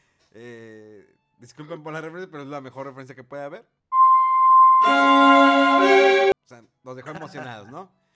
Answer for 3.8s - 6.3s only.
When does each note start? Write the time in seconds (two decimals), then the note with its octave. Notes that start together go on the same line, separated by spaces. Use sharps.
3.92 C6
4.82 C#4 F5
5.81 G4 C#5